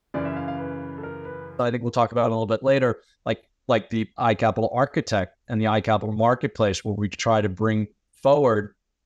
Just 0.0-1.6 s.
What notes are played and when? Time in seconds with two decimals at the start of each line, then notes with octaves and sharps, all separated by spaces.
0.14 F#2 C#3 E3 D5
0.25 E5
0.36 F5
0.48 F5
0.59 B4
0.98 A4
1.03 A#4
1.25 B4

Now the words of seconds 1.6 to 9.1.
I think we'll talk about a little bit later, like like the iCapital Architect and the iCapital Marketplace, where we try to bring forward